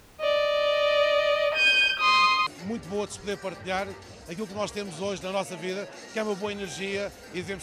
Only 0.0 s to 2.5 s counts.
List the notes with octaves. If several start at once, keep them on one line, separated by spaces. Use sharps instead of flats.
D5 D#5
G6 D#7
C6 D#6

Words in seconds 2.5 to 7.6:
muito boa de se poder partilhar aquilo que nós temos hoje na nossa vida, que é uma boa energia e devemos